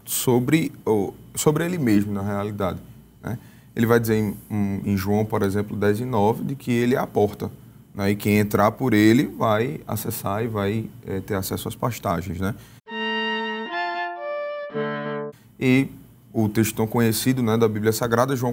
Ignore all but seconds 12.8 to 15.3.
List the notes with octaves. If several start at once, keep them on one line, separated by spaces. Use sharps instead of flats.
A3 A#5
F4 A5
D5
D3 A3